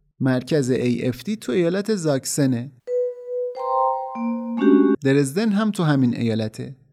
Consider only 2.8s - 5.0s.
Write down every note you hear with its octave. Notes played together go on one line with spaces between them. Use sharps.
B4
C5 G5 A#5 C6
A#3
G#3 A3 C#4 D4 F#4 G4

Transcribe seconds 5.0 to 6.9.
درزدن هم تو همین ایالته.